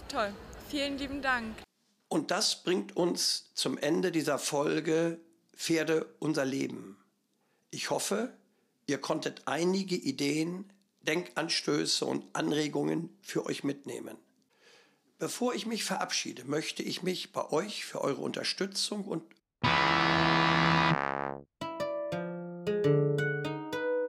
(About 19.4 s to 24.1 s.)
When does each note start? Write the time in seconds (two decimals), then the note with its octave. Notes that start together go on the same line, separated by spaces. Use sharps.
19.64 C#2 E3 B3
21.61 E4
21.80 D5
22.12 F3
22.67 G#3
22.84 D3
23.18 F#5
23.44 D#4
23.73 B4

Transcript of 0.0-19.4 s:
Toll. Vielen lieben Dank. Und das bringt uns zum Ende dieser Folge Pferde unser Leben. Ich hoffe, ihr konntet einige Ideen, Denkanstöße und Anregungen für euch mitnehmen. Bevor ich mich verabschiede, möchte ich mich bei euch für eure Unterstützung und